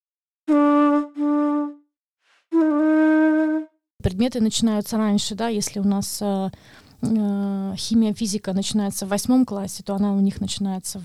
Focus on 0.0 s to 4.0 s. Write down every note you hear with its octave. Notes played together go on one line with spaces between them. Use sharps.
D#4
D4
D4
E4
D#4
D4
D#4